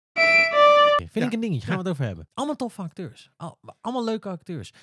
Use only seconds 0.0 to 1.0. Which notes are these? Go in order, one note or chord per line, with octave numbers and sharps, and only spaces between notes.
E5 D7
D5